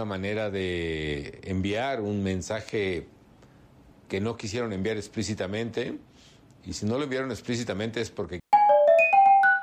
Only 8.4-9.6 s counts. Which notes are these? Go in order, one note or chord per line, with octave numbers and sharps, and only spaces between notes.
G#5
D5
E5
D#7
G5
G5
F#6